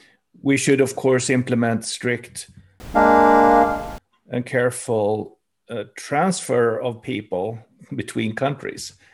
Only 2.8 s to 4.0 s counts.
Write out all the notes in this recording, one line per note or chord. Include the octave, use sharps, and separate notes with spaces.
G#3 A#3 D4 F5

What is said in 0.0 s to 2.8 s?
we should, of course, implement strict